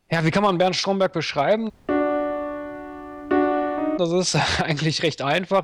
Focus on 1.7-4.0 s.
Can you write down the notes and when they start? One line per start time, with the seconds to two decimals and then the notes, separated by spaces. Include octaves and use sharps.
1.89 D4 F#4
3.31 D4 F#4
3.78 D#4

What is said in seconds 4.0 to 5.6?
Das ist eigentlich recht einfach.